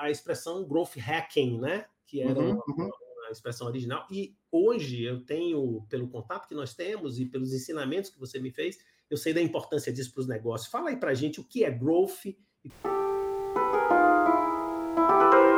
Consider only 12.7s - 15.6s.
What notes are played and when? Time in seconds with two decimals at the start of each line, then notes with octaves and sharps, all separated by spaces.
12.84 G4 A4
13.56 A4 B4
13.73 G#4 A#4
13.90 D#4 F4
14.26 E4
14.97 E4
15.09 G4 A4
15.20 A4 B4
15.32 A#4 C5